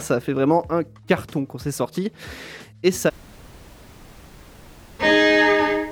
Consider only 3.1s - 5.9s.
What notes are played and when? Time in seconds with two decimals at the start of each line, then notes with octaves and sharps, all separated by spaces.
5.00 D#4 G#4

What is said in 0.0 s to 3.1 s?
Ça a fait vraiment un carton quand c'est sorti. Et ça